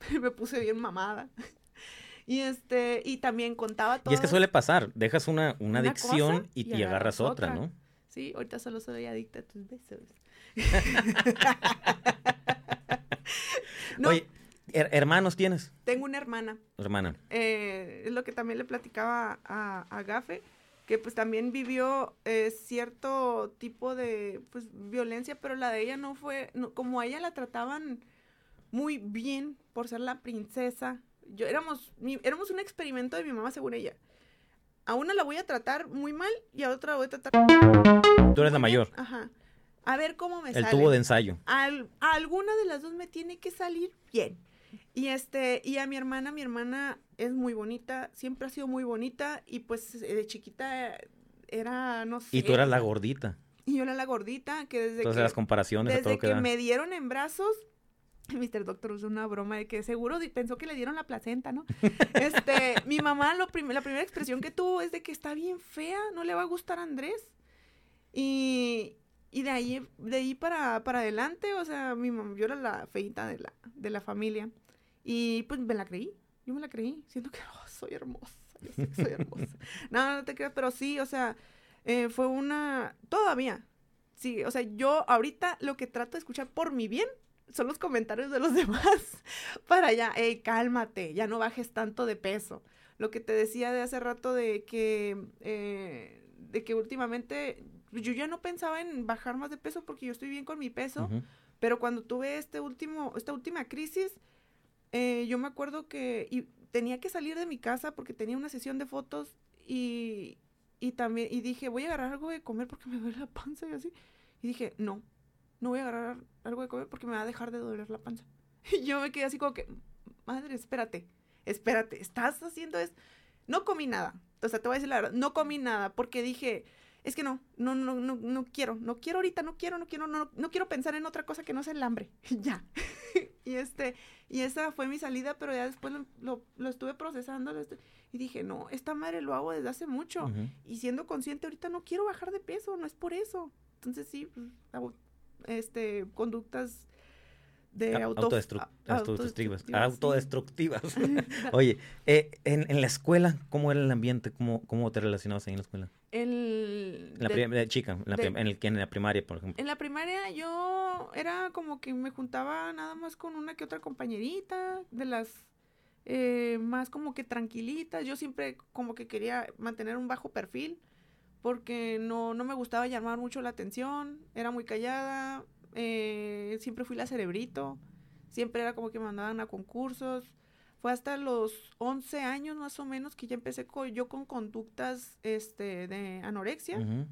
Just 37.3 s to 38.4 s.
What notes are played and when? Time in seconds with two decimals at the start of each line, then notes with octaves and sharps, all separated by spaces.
37.34 A#3
37.49 E4
37.62 A2
37.73 G#2
37.85 G#3
38.04 G#4
38.18 B1